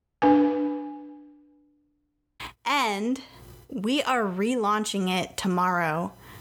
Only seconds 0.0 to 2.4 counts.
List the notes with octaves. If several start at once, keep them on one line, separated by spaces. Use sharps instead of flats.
D4 B4 G#5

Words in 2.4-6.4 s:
and we are relaunching it tomorrow